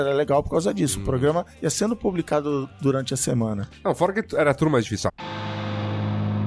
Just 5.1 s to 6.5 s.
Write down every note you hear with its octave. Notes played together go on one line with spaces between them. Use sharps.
G#2 D#3 E4 C5 A5